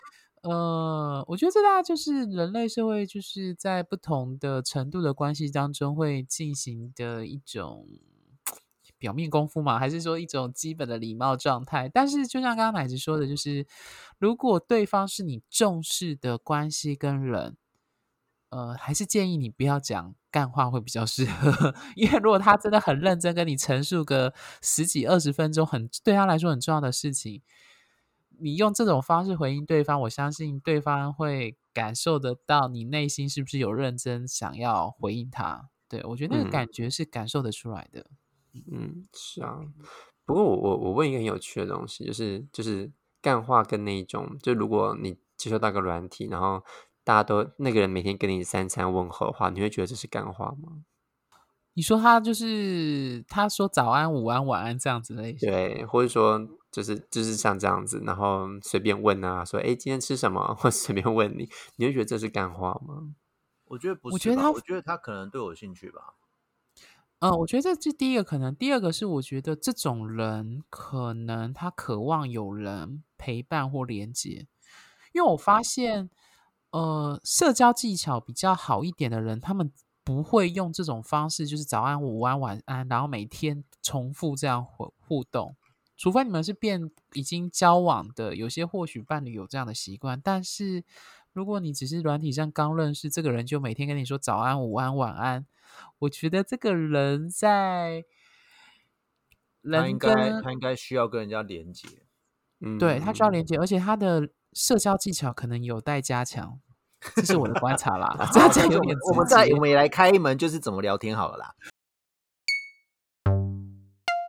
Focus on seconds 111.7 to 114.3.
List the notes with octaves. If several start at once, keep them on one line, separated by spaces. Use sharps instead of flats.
C#7
G2
F5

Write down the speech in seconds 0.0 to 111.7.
呃，我觉得这大概就是人类社会就是在不同的程度的关系当中会进行的一种表面功夫嘛，还是说一种基本的礼貌状态？但是就像刚刚奶子说的，就是如果对方是你重视的关系跟人，呃，还是建议你不要讲干话会比较适合， 因为如果他真的很认真跟你陈述个十几二十分钟，很对他来说很重要的事情。你用这种方式回应对方，我相信对方会感受得到你内心是不是有认真想要回应他。对，我觉得那个感觉是感受得出来的。嗯，嗯，是啊。不过我我我问一个很有趣的东西，就是就是干话跟那一种，就如果你接收到个软体，然后大家都那个人每天跟你三餐问候的话，你会觉得这是干话吗？你说他就是他说早安、午安、晚安这样子的类型，对，或者说就是就是像这样子，然后随便问啊，说哎，今天吃什么？或随便问你，你会觉得这是干话吗？我觉得不是，我觉得他，我觉得他可能对我有兴趣吧。嗯，我觉得这是第一个可能，第二个是我觉得这种人可能他渴望有人陪伴或连接，因为我发现，呃，社交技巧比较好一点的人，他们。不会用这种方式，就是早安、午安、晚安，然后每天重复这样互互动。除非你们是变已经交往的，有些或许伴侣有这样的习惯。但是如果你只是软体上刚认识这个人，就每天跟你说早安、午安、晚安，我觉得这个人在人，他应该他应该需要跟人家连接，嗯，对，他需要连接，而且他的社交技巧可能有待加强。这是我的观察啦， 这样有点。我们再我们也来开一门，就是怎么聊天好了啦。